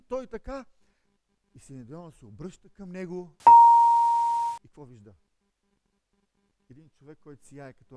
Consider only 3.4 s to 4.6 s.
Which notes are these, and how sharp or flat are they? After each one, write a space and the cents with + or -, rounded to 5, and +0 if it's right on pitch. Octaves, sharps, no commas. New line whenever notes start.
A#5 +5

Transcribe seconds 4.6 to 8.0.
и какво вижда? Един човек, който сияе като